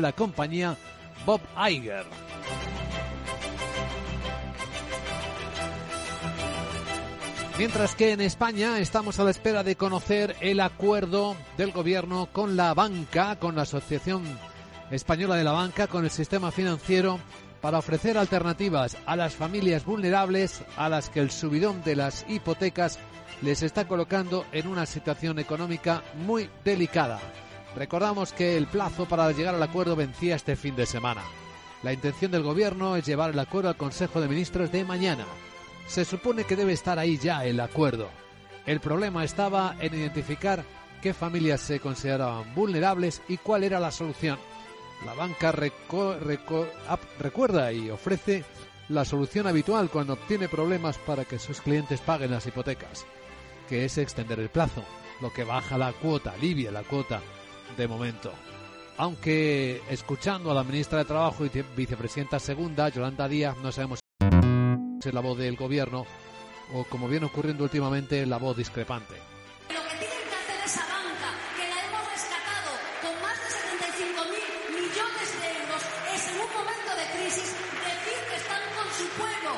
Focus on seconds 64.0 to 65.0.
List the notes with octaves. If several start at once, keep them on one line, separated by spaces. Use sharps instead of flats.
G2
F2
B2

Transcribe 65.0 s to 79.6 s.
si es la voz del gobierno o, como viene ocurriendo últimamente, la voz discrepante.